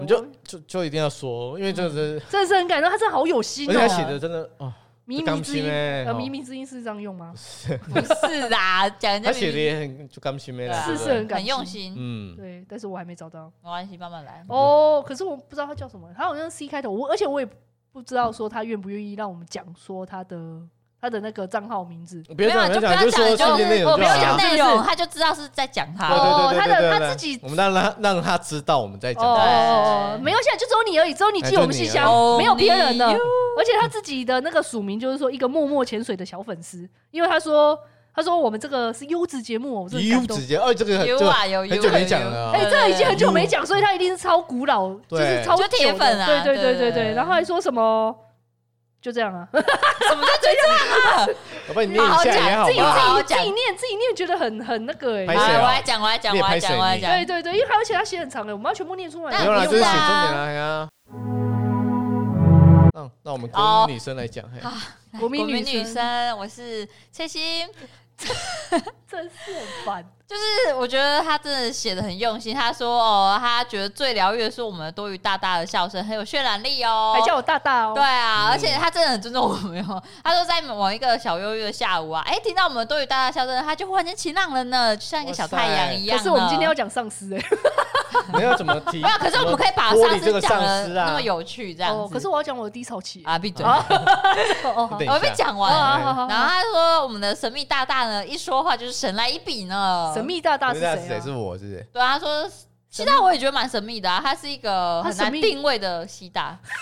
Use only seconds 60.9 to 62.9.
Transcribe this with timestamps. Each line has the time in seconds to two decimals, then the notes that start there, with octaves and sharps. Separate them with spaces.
61.08 A2 G#3 B3
62.29 F#2 C#3 E3